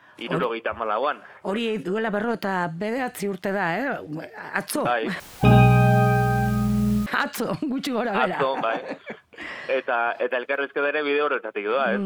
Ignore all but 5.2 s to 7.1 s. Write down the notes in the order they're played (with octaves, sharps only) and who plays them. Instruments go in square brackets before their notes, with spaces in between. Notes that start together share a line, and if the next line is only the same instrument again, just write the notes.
[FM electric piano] B1 G#3 D#6 [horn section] G5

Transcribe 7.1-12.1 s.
atzo, gutxi gora bera. Atzo, bai. Eta, eta elkarrezketa ere bide horretatik doa, ez?